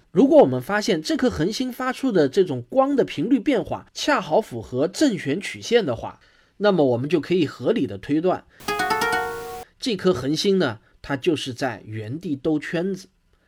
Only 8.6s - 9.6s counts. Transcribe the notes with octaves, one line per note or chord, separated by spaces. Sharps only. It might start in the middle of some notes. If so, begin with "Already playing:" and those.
G#4
F#4
A4
A#4
F#4